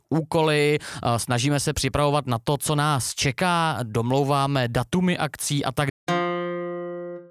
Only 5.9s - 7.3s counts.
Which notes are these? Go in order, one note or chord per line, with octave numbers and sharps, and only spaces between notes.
F3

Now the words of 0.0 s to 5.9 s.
úkoly, snažíme se připravovat na to, co nás čeká, domlouváme datumy akcí a tak